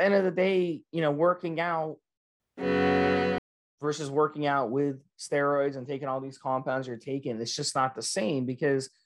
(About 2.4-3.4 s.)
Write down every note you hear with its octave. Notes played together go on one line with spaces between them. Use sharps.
F#2 C#3 F#3 B3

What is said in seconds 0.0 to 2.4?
end of the day, you know, working out